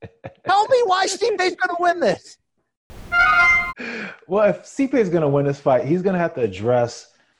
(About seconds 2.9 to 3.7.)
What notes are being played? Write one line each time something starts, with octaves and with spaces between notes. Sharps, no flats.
F5
F#5
D#6
F5
C6